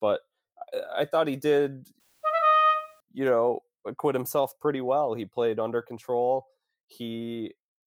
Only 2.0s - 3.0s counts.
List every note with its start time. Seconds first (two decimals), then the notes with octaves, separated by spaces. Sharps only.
2.23 D#5
2.32 E5
2.41 D#5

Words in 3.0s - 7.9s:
you know, acquit himself pretty well. He played under control. He